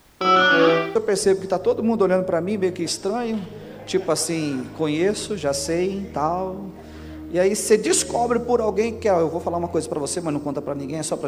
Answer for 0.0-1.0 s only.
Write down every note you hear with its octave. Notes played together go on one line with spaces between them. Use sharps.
F#3 E4
D4
E3 C#4
G4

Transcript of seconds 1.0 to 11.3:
eu percebo que está todo mundo olhando para mim, meio que estranho, tipo assim, conheço, já sei, tal. E aí você descobre por alguém que, ó, eu vou falar uma coisa para você, mas não conta para ninguém, é só para